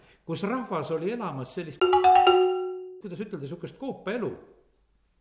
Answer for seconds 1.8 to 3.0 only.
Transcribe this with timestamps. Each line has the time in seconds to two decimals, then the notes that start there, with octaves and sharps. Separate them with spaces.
1.81 F#4
1.93 G#5
2.04 F#5
2.15 G5
2.27 F#4